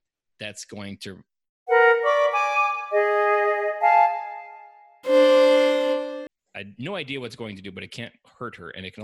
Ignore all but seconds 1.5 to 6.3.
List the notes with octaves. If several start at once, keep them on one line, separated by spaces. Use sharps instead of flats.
A#4 B4 F#5
D5 B5 C#6 D6
G#5 D6
G#4 D#5
F5 G#5 A5
D4 C5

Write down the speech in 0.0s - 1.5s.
that's going to